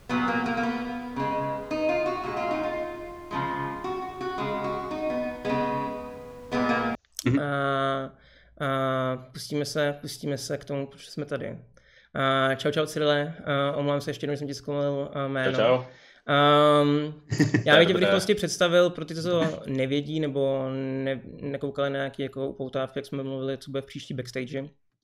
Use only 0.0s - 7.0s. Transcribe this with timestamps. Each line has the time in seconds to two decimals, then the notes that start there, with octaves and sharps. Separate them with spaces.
0.09 A#2 F#3 B3
0.28 A#3
0.46 A#3
0.57 A#3
0.63 B3
1.16 C#3 G#3
1.71 D#4
1.89 F4
2.06 F#4
2.24 A#2 G#3 F#4
2.37 F4
2.51 D#4
2.63 F4
3.31 C#3 F3 G#3
3.84 F#4
4.21 F#4
4.38 C#3 G#3 G#4
4.64 F#4
4.91 D#4
5.10 B3
5.45 C#3 G#3 B3
6.52 A#2 G#3 B3
6.69 A#3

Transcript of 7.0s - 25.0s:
Mm-hmm. A, a pustíme se, pustíme se k tomu, proč jsme tady. Uh, čau, čau Cyrile, omlouvám se ještě jednou, že jsem ti zkomil uh, jméno. Čau, čau. Um, já bych tě v rychlosti představil pro ty, co to nevědí nebo ne, nekoukali na nějaké jako upoutávky, jak jsme mluvili, co bude v příští backstage.